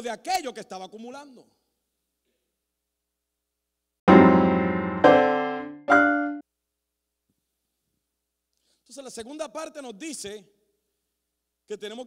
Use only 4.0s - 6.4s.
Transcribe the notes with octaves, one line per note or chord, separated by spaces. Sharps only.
F2 G#2 E3 F#3 G3 C4
D3 C4 D4 C5
D4 F5 F#6